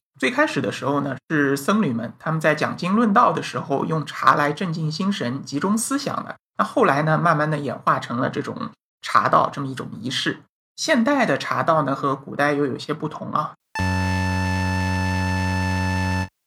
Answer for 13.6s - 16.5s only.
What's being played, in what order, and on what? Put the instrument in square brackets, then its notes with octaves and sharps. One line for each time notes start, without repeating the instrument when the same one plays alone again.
[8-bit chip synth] F#2 A5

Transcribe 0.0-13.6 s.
最开始的时候呢，是僧侣们他们在讲经论道的时候，用茶来镇静心神、集中思想的。那后来呢，慢慢的演化成了这种茶道这么一种仪式。现代的茶道呢，和古代又有些不同啊。